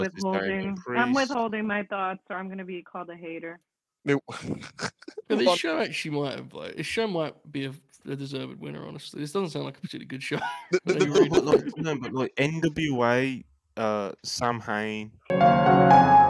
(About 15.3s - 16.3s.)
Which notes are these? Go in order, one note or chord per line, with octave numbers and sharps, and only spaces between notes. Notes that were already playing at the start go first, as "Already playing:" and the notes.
Already playing: D#2 C#3 F#3 C5 C#5
D#2 F5
C#3 F#3 F#5
F2 G#5